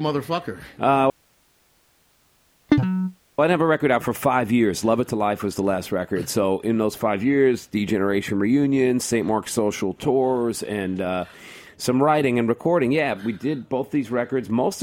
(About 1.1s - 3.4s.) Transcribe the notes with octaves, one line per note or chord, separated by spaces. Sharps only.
D4
B2
F#3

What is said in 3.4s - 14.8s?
I have a record out for five years. Love It to Life was the last record. So in those five years, D Generation reunion, St. Mark's social tours, and uh, some writing and recording. Yeah, we did both these records. Most